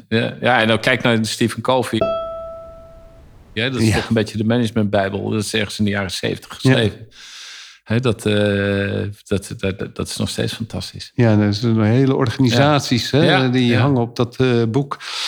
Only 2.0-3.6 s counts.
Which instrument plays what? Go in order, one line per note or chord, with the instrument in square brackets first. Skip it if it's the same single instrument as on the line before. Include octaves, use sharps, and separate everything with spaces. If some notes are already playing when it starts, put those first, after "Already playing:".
[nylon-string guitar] E5